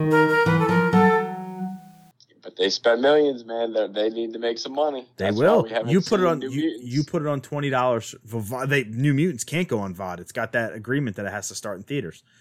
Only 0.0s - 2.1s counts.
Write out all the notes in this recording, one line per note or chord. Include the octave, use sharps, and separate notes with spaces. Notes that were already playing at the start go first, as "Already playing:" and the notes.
Already playing: D#3
A#4
A#4
E3 B4
A4
F3 A#4
F#3 A4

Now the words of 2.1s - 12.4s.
But they spend millions, man. They they need to make some money. They That's will. You put it on. You, you put it on twenty dollars for VOD. They New Mutants can't go on VOD. It's got that agreement that it has to start in theaters.